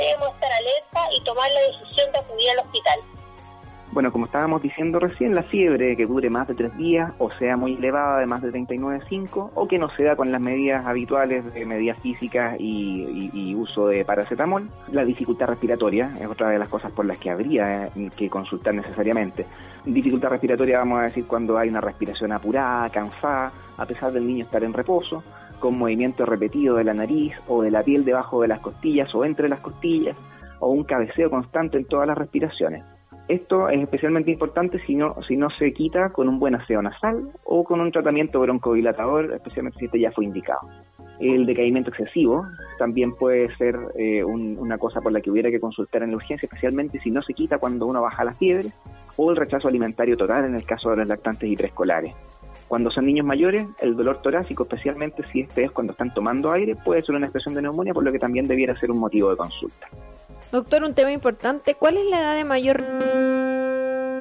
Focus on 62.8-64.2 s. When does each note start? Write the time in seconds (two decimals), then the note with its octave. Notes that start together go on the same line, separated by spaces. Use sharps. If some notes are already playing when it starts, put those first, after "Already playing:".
Already playing: C4
63.00 C4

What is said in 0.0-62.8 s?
debemos estar alerta y tomar la decisión de acudir al hospital. Bueno, como estábamos diciendo recién, la fiebre que dure más de tres días o sea muy elevada de más de 39,5 o que no se da con las medidas habituales de medidas físicas y, uso de paracetamol. La dificultad respiratoria es otra de las cosas por las que habría eh, que consultar necesariamente. Dificultad respiratoria vamos a decir cuando hay una respiración apurada, cansada, a pesar del niño estar en reposo, con movimiento repetido de la nariz o de la piel debajo de las costillas o entre las costillas, o un cabeceo constante en todas las respiraciones esto es especialmente importante si no, si no se quita con un buen aseo nasal o con un tratamiento broncodilatador, especialmente si este ya fue indicado. El decaimiento excesivo también puede ser eh, una cosa por la que hubiera que consultar en la urgencia, especialmente si no se quita cuando uno baja la fiebre, o el rechazo alimentario total en el caso de los lactantes y preescolares. Cuando son niños mayores, el dolor torácico, especialmente si este es cuando están tomando aire, puede ser una expresión de neumonía, por lo que también debiera ser un motivo de consulta. Doctor, un tema importante, ¿cuál es la edad de mayor